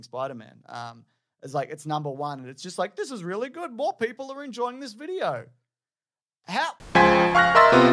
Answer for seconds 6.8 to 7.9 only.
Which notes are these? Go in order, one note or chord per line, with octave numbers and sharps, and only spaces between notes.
C#2 F3 C5 G#5 G#6 B6
F5 C#6 F6 F#6 A#6
A#4 D#5 E5 C6 E6 A6
C3 B3 F4 B4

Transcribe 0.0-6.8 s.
Spider-Man, um, is like it's number one, and it's just like this is really good. More people are enjoying this video. How?